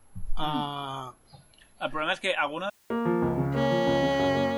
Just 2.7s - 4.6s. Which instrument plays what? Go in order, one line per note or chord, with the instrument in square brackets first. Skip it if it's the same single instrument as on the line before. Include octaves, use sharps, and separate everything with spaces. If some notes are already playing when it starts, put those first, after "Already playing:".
[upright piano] A#3
F3
C#2
C#3
[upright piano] A#3 [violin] C#4
[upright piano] F3
C#2
C#3
F#2
A#3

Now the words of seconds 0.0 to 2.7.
Uh, El problema és que alguna